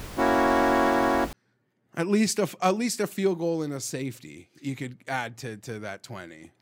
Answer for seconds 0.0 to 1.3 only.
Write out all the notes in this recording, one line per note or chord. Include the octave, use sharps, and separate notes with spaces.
A#3 C#4 E4 F#4